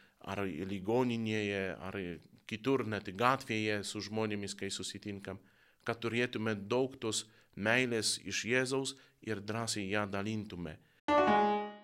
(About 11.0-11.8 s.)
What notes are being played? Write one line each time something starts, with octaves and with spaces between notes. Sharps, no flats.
D4
F#4
G#3